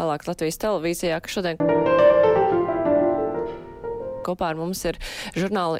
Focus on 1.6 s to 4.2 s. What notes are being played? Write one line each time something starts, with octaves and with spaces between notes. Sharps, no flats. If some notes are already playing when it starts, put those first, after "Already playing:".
Already playing: E3 D4
A#4
C5
D5
D5
A4
G4
F4
E4
D4
F4
A4
A#4
A#4
C5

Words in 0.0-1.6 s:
vēlāk Latvijas televīzijā, ka šodien